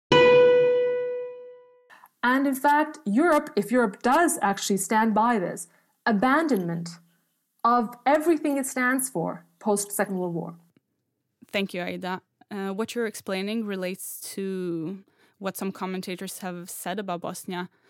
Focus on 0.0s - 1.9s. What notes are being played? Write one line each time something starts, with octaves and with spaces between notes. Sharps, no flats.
B4